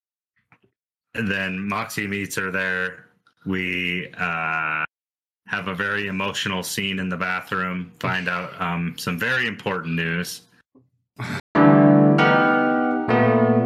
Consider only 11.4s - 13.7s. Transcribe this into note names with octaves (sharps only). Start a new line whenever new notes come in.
D3 E3 G3 A3
B3 D#4 G4 F#5 F6
A#2 A3 B3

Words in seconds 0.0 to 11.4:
and then Moxie meets her there. We uh, have a very emotional scene in the bathroom. Find out um, some very important news